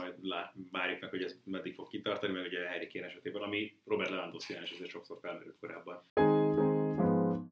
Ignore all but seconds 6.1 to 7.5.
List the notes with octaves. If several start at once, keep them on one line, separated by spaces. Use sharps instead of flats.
D#3 G#3 C4 D#4 G#4 G#5
D#3 G#3 C4 D#4
G#2 F3 G#3 B3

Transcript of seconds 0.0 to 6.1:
Majd lá, várjuk meg, hogy ez meddig fog kitartani, meg ugye Harry Kane esetében, ami Robert Lewandowski is azért sokszor felmerült korábban.